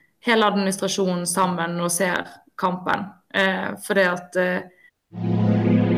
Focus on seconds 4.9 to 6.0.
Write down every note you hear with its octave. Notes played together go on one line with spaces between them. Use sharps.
A2 F3 G#3 B3